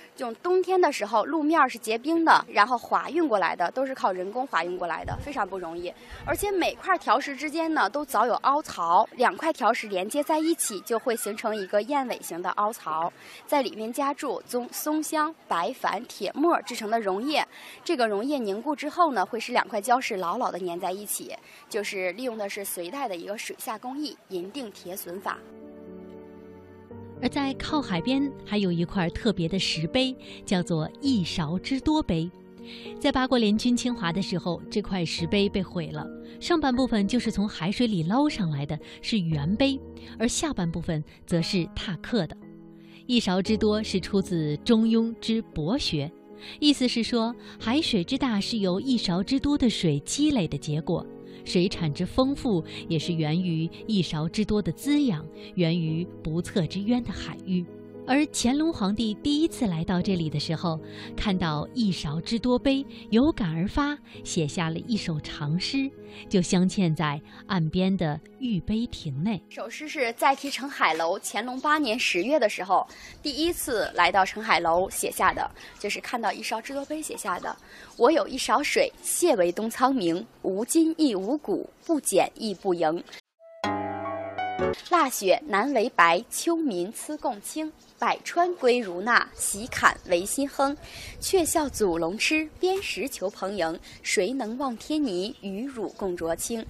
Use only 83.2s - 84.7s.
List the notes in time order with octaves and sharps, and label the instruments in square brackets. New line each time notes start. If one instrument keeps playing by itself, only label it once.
[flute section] E5
[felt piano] G2 [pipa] G#3 [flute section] D#4 E5 G5
[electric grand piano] C#6
F#5
[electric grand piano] E2 C#5 [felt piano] F#4 A4 [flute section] D6 F#6